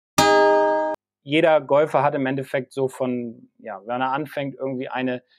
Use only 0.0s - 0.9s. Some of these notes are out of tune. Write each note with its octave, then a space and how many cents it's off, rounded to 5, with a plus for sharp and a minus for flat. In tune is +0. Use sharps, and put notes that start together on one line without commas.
D#4 +0 G#4 -40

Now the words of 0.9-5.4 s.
jeder Golfer hat im Endeffekt so von, ja, wenn er anfängt, irgendwie eine